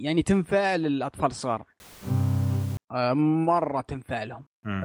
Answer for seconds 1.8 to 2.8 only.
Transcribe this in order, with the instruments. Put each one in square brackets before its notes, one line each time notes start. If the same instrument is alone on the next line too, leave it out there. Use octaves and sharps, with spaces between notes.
[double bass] G2 C3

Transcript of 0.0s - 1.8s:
يعني تنفع للاطفال الصغار.